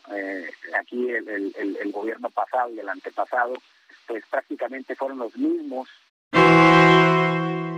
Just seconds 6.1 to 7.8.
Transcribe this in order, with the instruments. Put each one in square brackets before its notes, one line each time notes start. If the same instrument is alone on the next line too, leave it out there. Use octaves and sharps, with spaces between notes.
[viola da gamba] E3 F#4 C5